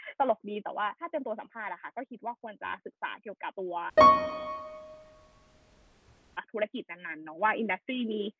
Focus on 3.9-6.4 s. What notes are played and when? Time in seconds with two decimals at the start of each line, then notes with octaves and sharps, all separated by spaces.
3.98 D#5 C#6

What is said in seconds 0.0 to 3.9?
ตลกดีแต่ว่าถ้าเตรียมตัวสัมภาษณ์อะค่ะก็คิดว่าควรจะศึกษาเกี่ยวกับตัว